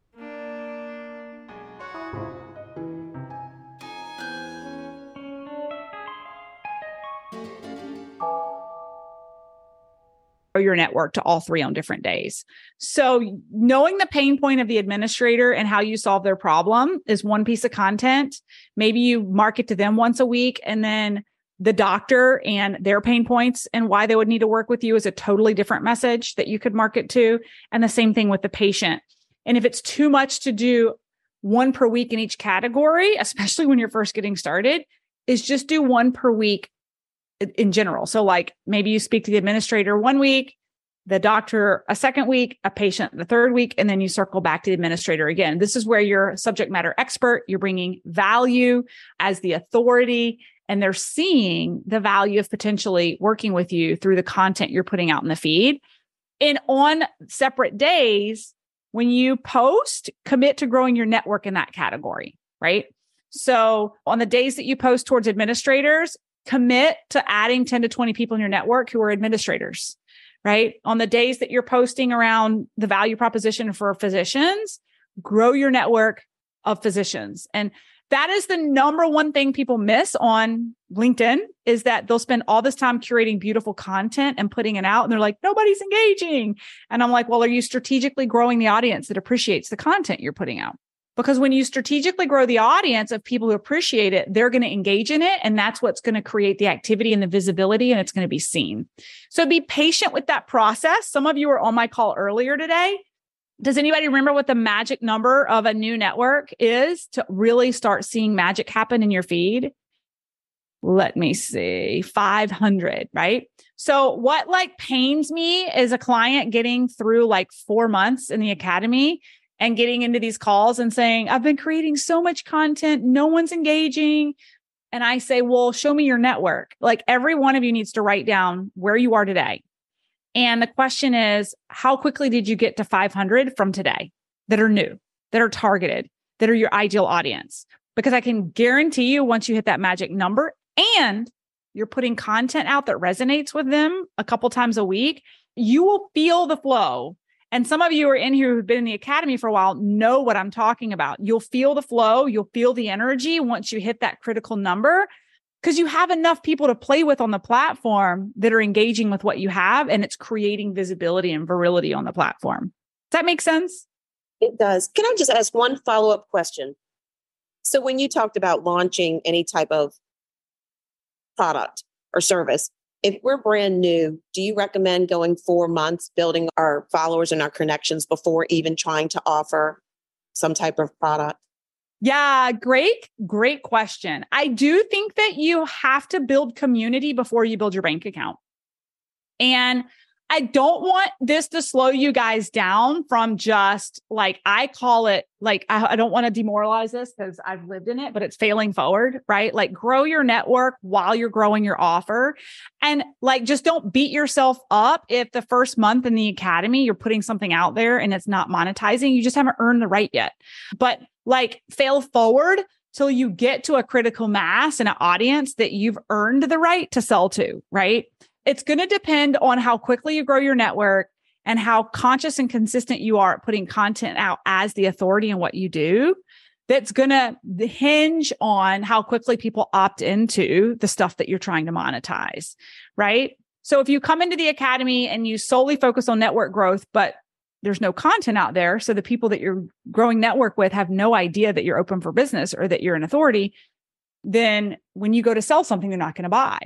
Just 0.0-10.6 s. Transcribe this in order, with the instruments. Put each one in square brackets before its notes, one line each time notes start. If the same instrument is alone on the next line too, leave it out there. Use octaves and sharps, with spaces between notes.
[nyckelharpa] A#3 D4
[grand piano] B1 G#3 G#5
[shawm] F#4 [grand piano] C#5 F#5 C6
[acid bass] E4 [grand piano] G#5 D#6
[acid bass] G#2 [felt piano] C3 E4 F4
[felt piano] D#5
E3
C3
G#5
[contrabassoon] F2 [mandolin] D#4 [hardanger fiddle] G#5
[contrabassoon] E2 [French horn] C4 [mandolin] F#6 G6
[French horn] C#4
[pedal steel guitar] C#4
D4
E5
G#4
C6
F5
G#5
D#5
C#6
[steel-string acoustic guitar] A3 F#4 B4 D5 F#5 G#5
G4 A4 C5
A3 C#4 E4 F#4 D5 F5
C#4 D4 G4
A4
[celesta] B4 E5 G#5 A5 D6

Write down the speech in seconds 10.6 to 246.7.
your network to all three on different days. So knowing the pain point of the administrator and how you solve their problem is one piece of content. Maybe you market to them once a week and then the doctor and their pain points and why they would need to work with you is a totally different message that you could market to. And the same thing with the patient. And if it's too much to do one per week in each category, especially when you're first getting started, is just do one per week in general. So, like maybe you speak to the administrator one week, the doctor a second week, a patient the third week, and then you circle back to the administrator again. This is where you're subject matter expert, you're bringing value as the authority and they're seeing the value of potentially working with you through the content you're putting out in the feed. And on separate days, when you post, commit to growing your network in that category, right? So on the days that you post towards administrators, commit to adding 10 to 20 people in your network who are administrators, right? On the days that you're posting around the value proposition for physicians, grow your network of physicians. And that is the number one thing people miss on LinkedIn is that they'll spend all this time curating beautiful content and putting it out and they're like nobody's engaging. And I'm like, "Well, are you strategically growing the audience that appreciates the content you're putting out?" Because when you strategically grow the audience of people who appreciate it, they're going to engage in it and that's what's going to create the activity and the visibility and it's going to be seen. So be patient with that process. Some of you were on my call earlier today does anybody remember what the magic number of a new network is to really start seeing magic happen in your feed? Let me see, 500, right? So what like pains me is a client getting through like four months in the academy and getting into these calls and saying, I've been creating so much content. No one's engaging. And I say, well, show me your network. Like every one of you needs to write down where you are today And the question is, how quickly did you get to 500 from today that are new, that are targeted, that are your ideal audience? Because I can guarantee you once you hit that magic number and you're putting content out that resonates with them a couple times a week, you will feel the flow. And some of you are in here who've been in the academy for a while know what I'm talking about. You'll feel the flow, you'll feel the energy once you hit that critical number because you have enough people to play with on the platform that are engaging with what you have and it's creating visibility and virility on the platform. Does that make sense? It does. Can I just ask one follow up question? So, when you talked about launching any type of product or service, if we're brand new, do you recommend going four months building our followers and our connections before even trying to offer some type of product? Yeah, great, great question. I do think that you have to build community before you build your bank account. And I don't want this to slow you guys down from just like, I call it like, I, I don't want to demoralize this because I've lived in it, but it's failing forward, right? Like grow your network while you're growing your offer. And like, just don't beat yourself up if the first month in the academy, you're putting something out there and it's not monetizing. You just haven't earned the right yet. But like fail forward till you get to a critical mass and an audience that you've earned the right to sell to, right? It's going to depend on how quickly you grow your network and how conscious and consistent you are at putting content out as the authority in what you do. That's going to hinge on how quickly people opt into the stuff that you're trying to monetize, right? So if you come into the academy and you solely focus on network growth, but there's no content out there. So the people that you're growing network with have no idea that you're open for business or that you're an authority. Then when you go to sell something, they're not going to buy.